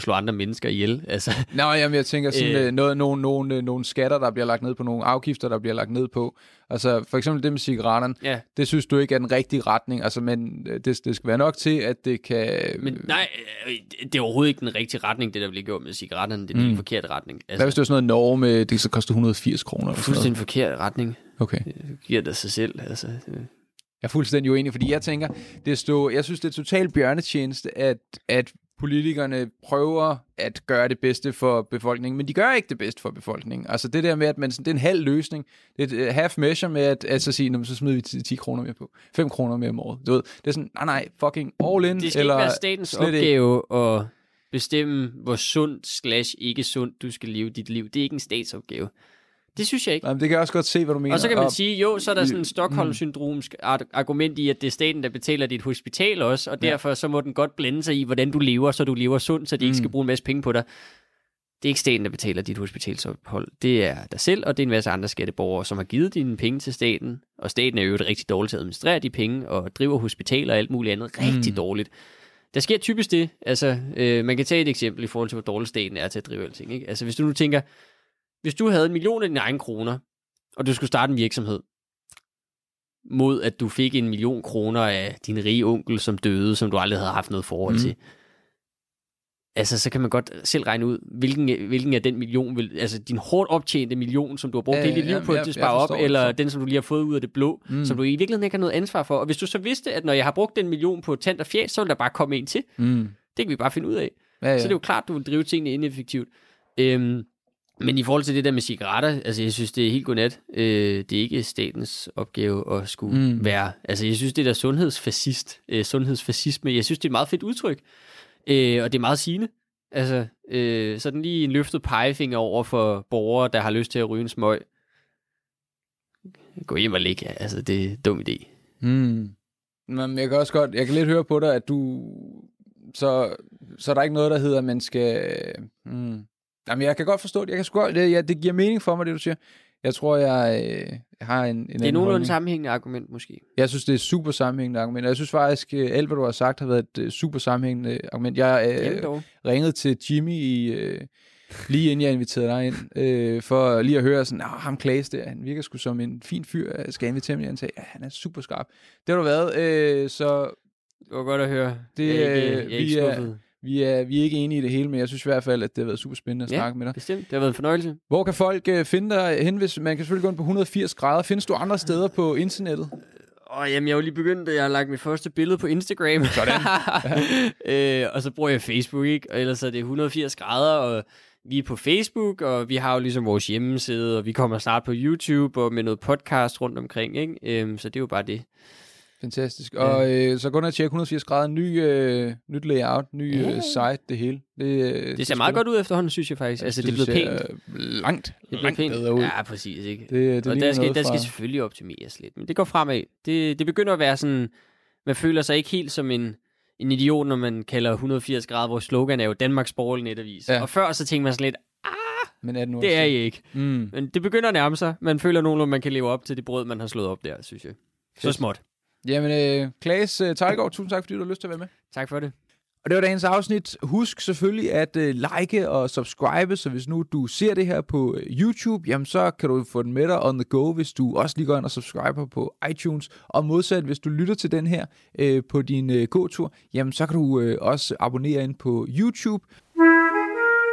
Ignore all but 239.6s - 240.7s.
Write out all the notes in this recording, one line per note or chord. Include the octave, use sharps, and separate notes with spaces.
E4
G#4
A#4